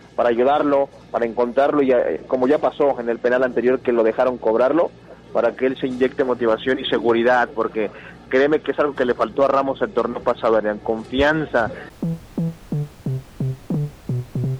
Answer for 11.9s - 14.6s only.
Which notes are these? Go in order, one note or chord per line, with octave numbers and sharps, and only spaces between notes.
E3
E3
D3
C3
C3
E3
D3
B2
B2
C3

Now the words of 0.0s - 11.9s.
para ayudarlo, para encontrarlo, y eh, como ya pasó en el penal anterior que lo dejaron cobrarlo, para que él se inyecte motivación y seguridad, porque créeme que es algo que le faltó a Ramos el torneo pasado, en confianza,